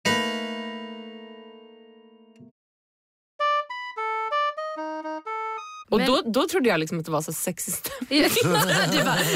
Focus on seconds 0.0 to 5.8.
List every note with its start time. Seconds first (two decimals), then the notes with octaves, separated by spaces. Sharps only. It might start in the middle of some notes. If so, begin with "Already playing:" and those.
0.05 A3 A#3 D#4 B4
3.40 D5
3.70 B5
3.97 A4
4.31 D5
4.57 D#5
4.77 D#4
5.03 D#4
5.26 A4
5.57 D#6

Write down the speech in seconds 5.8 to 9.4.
Och Men- då, då trodde jag liksom att det var så stämning. du bara,